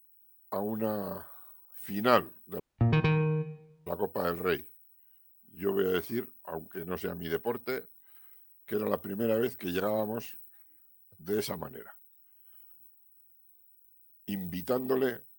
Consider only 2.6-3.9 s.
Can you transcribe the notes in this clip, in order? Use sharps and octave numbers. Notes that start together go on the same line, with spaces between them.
A#2
D#3
D#3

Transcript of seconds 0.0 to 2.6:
a una final de